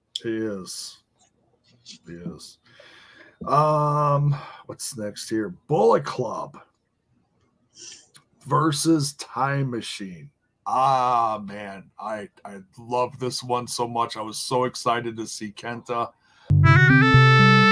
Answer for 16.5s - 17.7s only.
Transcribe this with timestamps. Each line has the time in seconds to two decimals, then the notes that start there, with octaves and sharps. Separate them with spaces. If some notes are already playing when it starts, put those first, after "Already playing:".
Already playing: G2 D3
16.64 C3 E4
16.77 F#4
16.89 C4 G4
17.02 A4
17.14 C3
17.39 G3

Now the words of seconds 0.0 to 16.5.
He is. He is. Um, what's next here? Bullet Club versus Time Machine. Ah man, I I love this one so much. I was so excited to see Kenta.